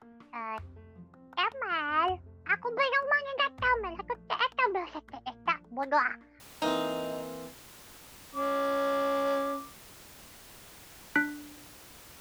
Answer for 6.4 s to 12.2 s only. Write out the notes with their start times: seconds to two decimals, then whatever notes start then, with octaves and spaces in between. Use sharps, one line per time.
6.62 E3 A#3 C4 D#4
8.35 C#4 D6
11.15 D4 F#6 B6 D7